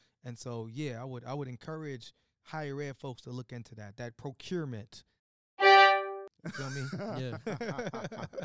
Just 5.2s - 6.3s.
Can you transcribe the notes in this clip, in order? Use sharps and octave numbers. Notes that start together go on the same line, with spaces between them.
G4 D5 G5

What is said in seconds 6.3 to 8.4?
you feel me Yeah.